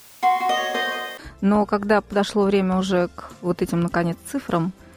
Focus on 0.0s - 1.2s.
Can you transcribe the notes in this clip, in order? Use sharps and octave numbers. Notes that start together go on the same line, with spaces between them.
F#4 C6
F#4
D#5
C#5
C5 D#5
D#5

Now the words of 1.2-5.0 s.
Но когда подошло время уже к вот этим, наконец, цифрам,